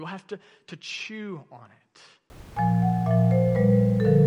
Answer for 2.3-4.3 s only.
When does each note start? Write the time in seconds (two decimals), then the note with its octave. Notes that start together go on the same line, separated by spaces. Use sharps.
2.56 A#2 F3 G#5
2.82 F#5
3.06 A#2 F3 E5
3.31 C5
3.55 A#2 G3 B4
4.00 A4
4.05 D3 F3 A#4